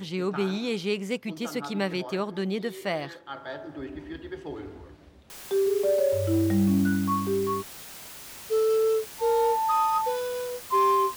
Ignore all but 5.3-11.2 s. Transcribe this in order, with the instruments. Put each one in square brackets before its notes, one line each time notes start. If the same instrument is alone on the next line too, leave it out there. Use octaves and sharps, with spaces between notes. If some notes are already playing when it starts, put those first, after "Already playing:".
[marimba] G4
G#4
D5
C#5
G2
E4
G3
C#4
F#6
C#6
G4
C#6
[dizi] A4
[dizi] A#4 [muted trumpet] A5
[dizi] D#6
B4
[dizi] G4 [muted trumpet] C6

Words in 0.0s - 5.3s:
J'ai obéi et j'ai exécuté ce qui m'avait été ordonné de faire.